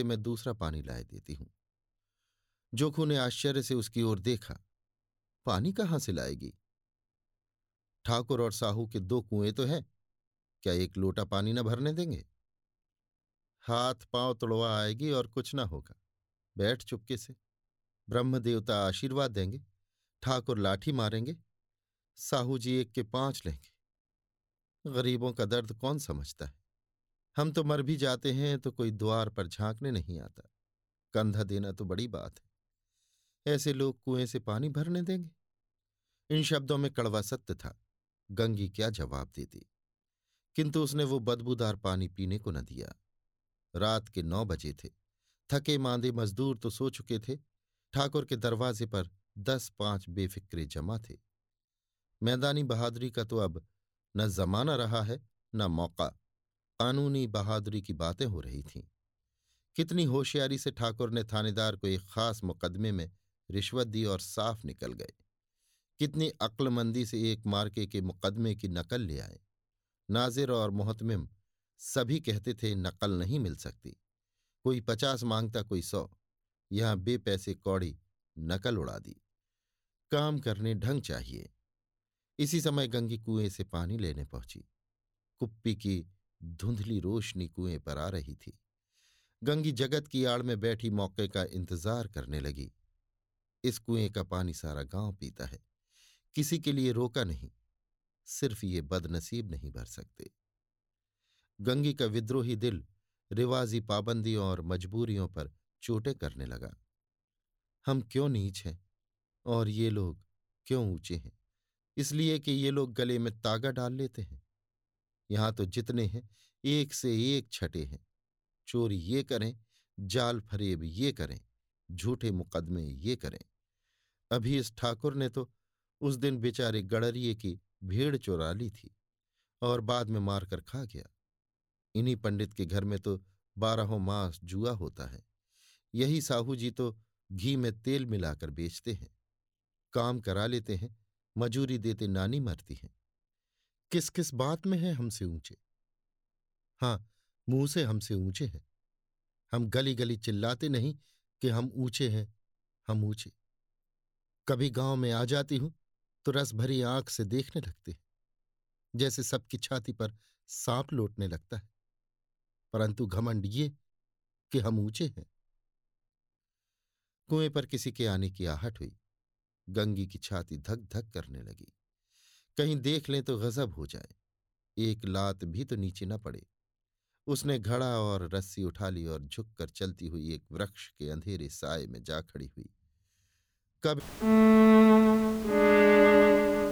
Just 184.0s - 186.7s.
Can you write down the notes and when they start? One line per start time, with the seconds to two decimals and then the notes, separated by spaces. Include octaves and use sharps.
184.23 A3
185.49 G#3 D4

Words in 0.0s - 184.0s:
मैं दूसरा पानी लाए देती हूँ जोखू ने आश्चर्य से उसकी ओर देखा, पानी कहाँ से लाएगी? ठाकुर और साहू के दो कुएँ तो हैं। क्या एक लोटा पानी न भरने देंगे? हाथ पाँव तोड़वा आएगी और कुछ ना होगा। बैठ चुपके से। ब्रह्म देवता आशीर्वाद देंगे, ठाकुर लाठी मारेंगे, साहू जी एक के पाँच लेंगे। गरीबों का दर्द कौन समझता है? हम तो मर भी जाते हैं तो कोई द्वार पर झांकने नहीं आता। कंधा देना तो बड़ी बात है। ऐसे लोग कुएँ से पानी भरने देंगे। इन शब्दों में कड़वा सत्य था। गंगी क्या जवाब देती? किंतु उसने वो बदबूदार पानी पीने को न दिया। रात के नौ बजे थे। थके मांदे मजदूर तो सो चुके थे। ठाकुर के दरवाजे पर दस पाँच बेफिक्रे जमा थे। मैदानी बहादुरी का तो अब न जमाना रहा है, न मौका। कानूनी बहादुरी की बातें हो रही थीं। कितनी होशियारी से ठाकुर ने थानेदार को एक खास मुकदमे में रिश्वत दी और साफ़ निकल गए। कितनी अक्लमंदी से एक मार्के के मुकदमे की नकल ले आए। नाजिर और मोहतमिम सभी कहते थे, नकल नहीं मिल सकती। कोई पचास माँगता, कोई सौ। यहाँ बेपैसे कौड़ी नकल उड़ा दी। काम करने ढंग चाहिए। इसी समय गंगी कुएँ से पानी लेने पहुँची। कुप्पी की धुंधली रोशनी कुएँ पर आ रही थी। गंगी जगत की आड़ में बैठी मौके का इंतज़ार करने लगी। इस कुएँ का पानी सारा गाँव पीता है। किसी के लिए रोका नहीं। सिर्फ़ ये बदनसीब नहीं भर सकते। गंगी का विद्रोही दिल रिवाजी पाबंदियों और मजबूरियों पर चोटें करने लगा। हम क्यों नीच हैं? और ये लोग क्यों ऊँचे हैं? इसलिए कि ये लोग गले में तागा डाल लेते हैं। यहाँ तो जितने हैं, एक से एक छठे हैं। चोरी ये करें, जाल फरेब ये करें, झूठे मुकदमे ये करें। अभी इस ठाकुर ने तो उस दिन बेचारे गड़रिए की भीड़ चोरा ली थी और बाद में मारकर खा गया। इन्हीं पंडित के घर में तो बारहों मास जुआ होता है। यही साहू जी तो घी में तेल मिलाकर बेचते हैं, काम करा लेते हैं, मजूरी देते नानी मरती हैं। किस किस बात में है हमसे ऊँचे? हाँ, मुँह से हमसे ऊँचे हैं। हम गली गली चिल्लाते नहीं कि हम ऊँचे हैं, हम ऊँचे। कभी गाँव में आ जाती हूँ तो रस भरी आँख से देखने लगते हैं, जैसे सबकी छाती पर सांप लौटने लगता है। परंतु घमंड ये कि हम ऊँचे हैं। कुएँ पर किसी के आने की आहट हुई। गंगी की छाती धक धक करने लगी। कहीं देख लें तो गजब हो जाए। एक लात भी तो नीचे न पड़े। उसने घड़ा और रस्सी उठा ली और झुककर चलती हुई एक वृक्ष के अंधेरे साय में जा खड़ी हुई। कब